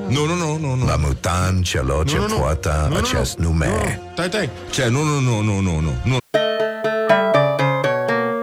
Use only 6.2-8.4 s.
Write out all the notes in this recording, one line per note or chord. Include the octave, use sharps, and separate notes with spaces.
A3 D#5
A3
A3
G3 E5
C#3 D5
C#3 C5
B2 C#5
A#3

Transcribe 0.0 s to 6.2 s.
nu, nu, nu, nu, nu. La mutan celor ce poartă acest nume. Tai, tai. Ce? Nu, nu, nu, nu, nu, nu, nu,